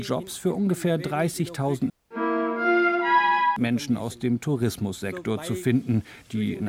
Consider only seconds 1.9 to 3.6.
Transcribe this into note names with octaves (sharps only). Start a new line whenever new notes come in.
A#3 E4
F4 F5
G#5 B5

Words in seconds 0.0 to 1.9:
Jobs für ungefähr 30.000